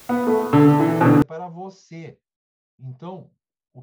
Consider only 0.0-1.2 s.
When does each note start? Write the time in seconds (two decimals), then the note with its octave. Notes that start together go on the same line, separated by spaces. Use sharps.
0.09 B3
0.27 A3
0.53 D3
0.80 E3
1.01 B2
1.05 D3